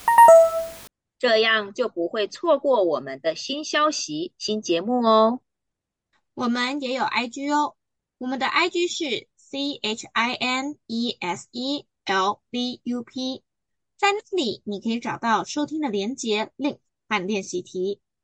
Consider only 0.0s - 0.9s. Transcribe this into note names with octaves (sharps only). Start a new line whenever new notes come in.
A#5
A#5
E5